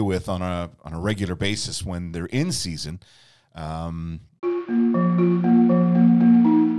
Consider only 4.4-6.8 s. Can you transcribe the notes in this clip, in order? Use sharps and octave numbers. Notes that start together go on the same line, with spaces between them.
F4
A#3
F3
F4
A#3
F3
A#3
A#3
D#4